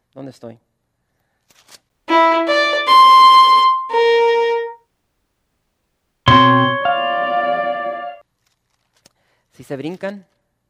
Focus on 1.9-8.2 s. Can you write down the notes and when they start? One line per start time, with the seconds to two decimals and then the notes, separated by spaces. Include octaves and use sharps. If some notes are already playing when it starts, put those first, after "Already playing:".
2.09 E4
2.48 D5
2.87 C6
3.91 A#4
6.28 B2 C4 C#5 C6
6.85 D5 F5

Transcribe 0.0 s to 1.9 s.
¿Dónde estoy?